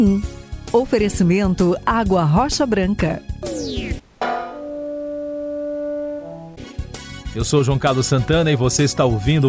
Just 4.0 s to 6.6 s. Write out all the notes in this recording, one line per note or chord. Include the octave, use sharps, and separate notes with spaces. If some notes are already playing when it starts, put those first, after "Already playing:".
F3 B3
D4
E3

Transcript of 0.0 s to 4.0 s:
1. Oferecimento Água Rocha Branca.